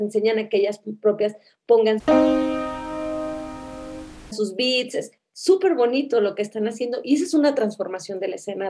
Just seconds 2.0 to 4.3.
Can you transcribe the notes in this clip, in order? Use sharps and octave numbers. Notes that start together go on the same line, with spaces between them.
C4 D#4